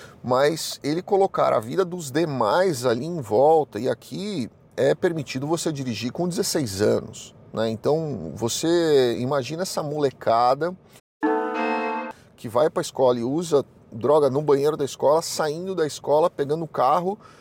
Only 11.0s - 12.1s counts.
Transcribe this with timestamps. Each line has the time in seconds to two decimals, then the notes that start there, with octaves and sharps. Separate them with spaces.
11.23 A3 B3 D#4 A4
11.54 A#3 C5 A5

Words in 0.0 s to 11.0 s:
Mas ele colocar a vida dos demais ali em volta, e aqui é permitido você dirigir com 16 anos. Né? Então você imagina essa molecada